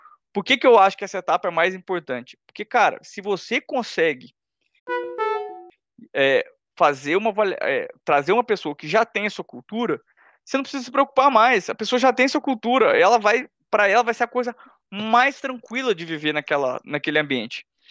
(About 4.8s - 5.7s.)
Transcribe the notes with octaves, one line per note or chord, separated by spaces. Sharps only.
F4 B4
B4
G#4 A4
F#5
F4